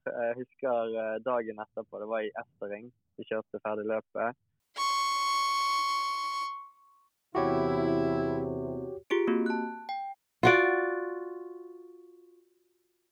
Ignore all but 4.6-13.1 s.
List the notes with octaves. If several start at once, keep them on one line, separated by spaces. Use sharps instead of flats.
C6 C#6
E2 C3 E4 F#4 G4 C#5
F4 G4 G#4 D7
A#3 C4 F#4 G4
A5 F#6
G5
F4 F#4 D5